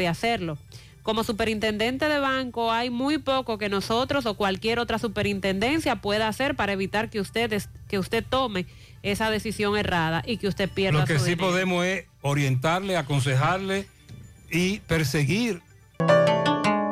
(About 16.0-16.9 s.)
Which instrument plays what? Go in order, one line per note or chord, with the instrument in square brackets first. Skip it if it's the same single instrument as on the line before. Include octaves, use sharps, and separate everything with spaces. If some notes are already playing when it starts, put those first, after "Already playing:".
Already playing: [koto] E3 C4 [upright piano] C#5
[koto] C3 [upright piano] D5
[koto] A3
D4
G#3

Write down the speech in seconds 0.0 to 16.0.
de hacerlo. Como superintendente de banco hay muy poco que nosotros o cualquier otra superintendencia pueda hacer para evitar que usted, que usted tome esa decisión errada y que usted pierda Lo que su sí dinero. podemos es orientarle, aconsejarle y perseguir